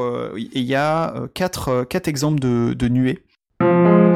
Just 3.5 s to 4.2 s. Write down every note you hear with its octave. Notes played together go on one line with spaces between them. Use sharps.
F3
G#3